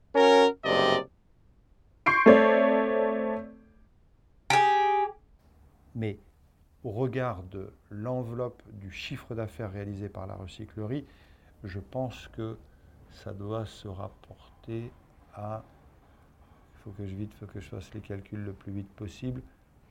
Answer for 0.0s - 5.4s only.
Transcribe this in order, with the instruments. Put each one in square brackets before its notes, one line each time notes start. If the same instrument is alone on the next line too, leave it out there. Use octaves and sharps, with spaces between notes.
[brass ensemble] C#4 F#4 A#4
F#1 G2 C3 D5 D#5
[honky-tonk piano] C6 C#6 G6 C7 D7
A3 C4 A4 C#5 D5
[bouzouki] G4 G#4